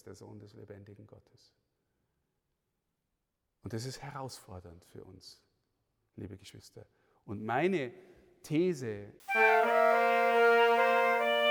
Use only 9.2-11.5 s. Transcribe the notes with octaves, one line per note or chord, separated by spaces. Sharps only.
G5
A3
F5
A#3 D5
E5
C5
A#4
C5
D5